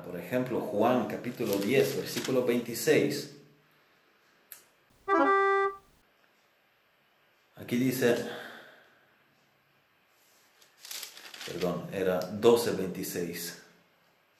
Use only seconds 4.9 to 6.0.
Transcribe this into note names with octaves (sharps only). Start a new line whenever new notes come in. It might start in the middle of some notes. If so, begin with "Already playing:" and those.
G4
E4
C#4
G4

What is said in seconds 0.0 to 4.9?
Por ejemplo, Juan capítulo 10, versículo 26.